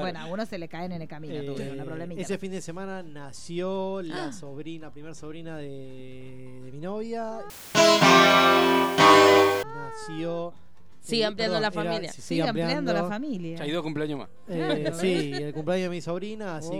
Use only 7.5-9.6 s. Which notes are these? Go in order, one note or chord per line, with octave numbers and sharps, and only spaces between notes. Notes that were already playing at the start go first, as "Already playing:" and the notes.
G#3 E4
F2 F3 G3
G2 D#4